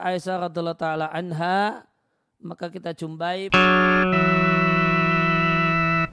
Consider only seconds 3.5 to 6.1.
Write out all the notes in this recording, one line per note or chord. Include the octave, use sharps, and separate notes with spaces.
F#3 D4 G#4 F6
E3 E5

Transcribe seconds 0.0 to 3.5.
Aisyah radhiallahu taala anha maka kita jumpai